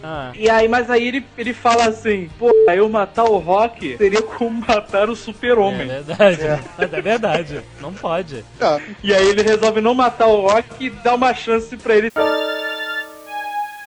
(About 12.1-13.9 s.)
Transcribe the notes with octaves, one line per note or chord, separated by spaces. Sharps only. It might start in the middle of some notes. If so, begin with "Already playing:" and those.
D#4 A4 D5 F6 A6
G#5